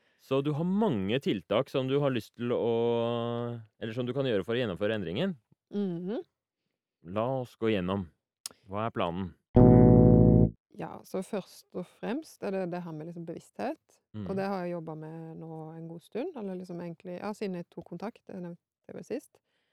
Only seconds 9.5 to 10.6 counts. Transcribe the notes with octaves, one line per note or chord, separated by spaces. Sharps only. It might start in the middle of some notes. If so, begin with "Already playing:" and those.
A1 B2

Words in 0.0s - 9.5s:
Så du har mange tiltak som du har lyst til å Eller som du kan gjøre for å gjennomføre endringen. Mhm. La oss gå gjennom. Hva er planen?